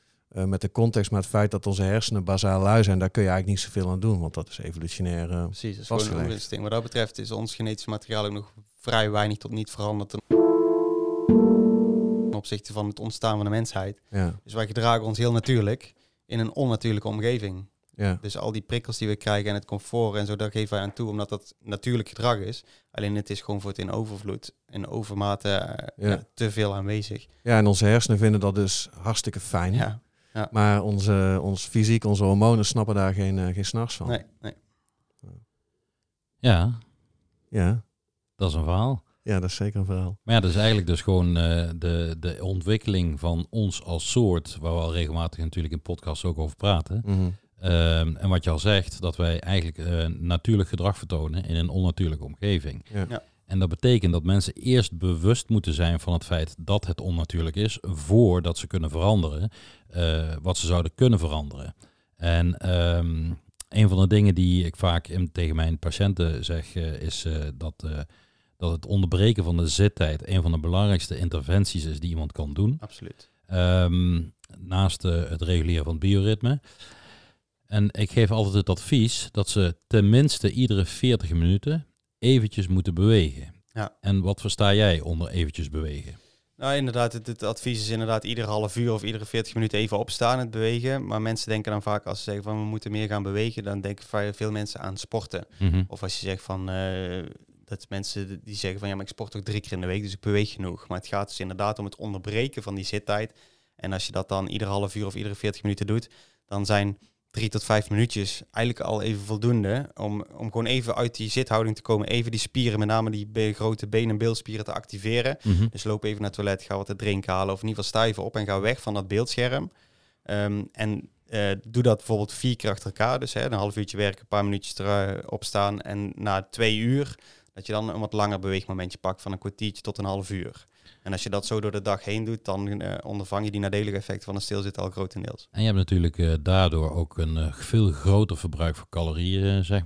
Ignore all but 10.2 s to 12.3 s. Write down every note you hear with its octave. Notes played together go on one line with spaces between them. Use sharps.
E4 F4 A4
G3 A3 A#3 A4